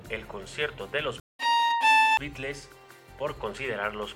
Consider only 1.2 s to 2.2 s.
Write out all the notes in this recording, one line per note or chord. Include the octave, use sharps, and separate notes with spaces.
A#5
A5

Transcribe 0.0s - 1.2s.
el concierto de los